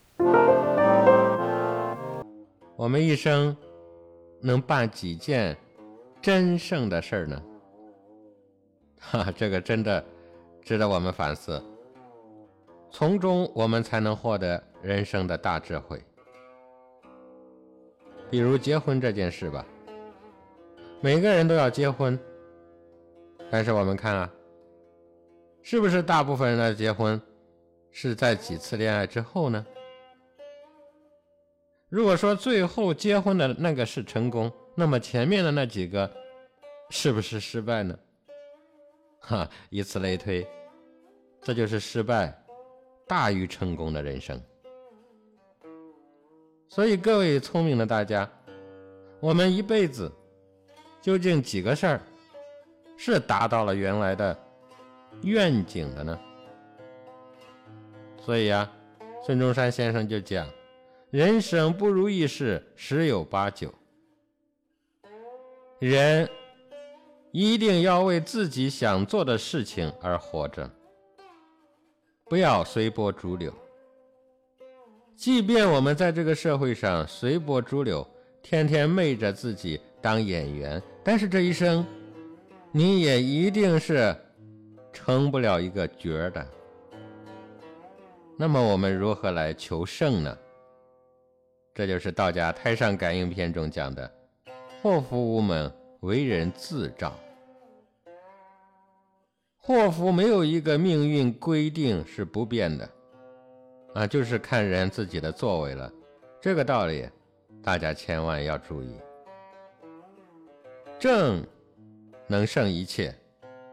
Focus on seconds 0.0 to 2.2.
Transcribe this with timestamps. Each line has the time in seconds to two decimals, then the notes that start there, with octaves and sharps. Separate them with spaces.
0.19 C3 F3 A3 D4 F4
0.34 A#4
0.48 C5
0.63 D5
0.77 A2 G3 C4 D#4 G4 D5
1.07 C5
1.35 A#2 F3 A3 C4 F4
1.92 C3 D#3 A#3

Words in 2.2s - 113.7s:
我们一生能办几件真胜的事儿呢？哈，这个真的值得我们反思，从中我们才能获得人生的大智慧。比如结婚这件事吧，每个人都要结婚，但是我们看啊，是不是大部分人的结婚是在几次恋爱之后呢？如果说最后结婚的那个是成功，那么前面的那几个是不是失败呢？哈，以此类推，这就是失败大于成功的人生。所以，各位聪明的大家，我们一辈子究竟几个事儿是达到了原来的愿景的呢？所以呀，孙中山先生就讲：“人生不如意事十有八九。”人一定要为自己想做的事情而活着，不要随波逐流。即便我们在这个社会上随波逐流，天天昧着自己当演员，但是这一生，你也一定是成不了一个角儿的。那么我们如何来求胜呢？这就是道家《太上感应篇》中讲的。祸福无门，为人自照。祸福没有一个命运规定是不变的，啊，就是看人自己的作为了。这个道理，大家千万要注意。正能胜一切，